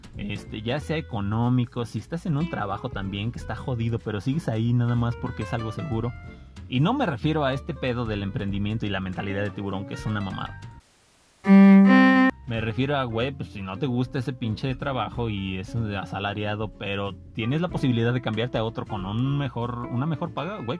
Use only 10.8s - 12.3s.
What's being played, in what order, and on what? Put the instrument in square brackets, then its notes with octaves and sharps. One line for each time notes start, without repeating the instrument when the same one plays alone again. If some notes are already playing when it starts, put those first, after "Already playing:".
[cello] G3
C4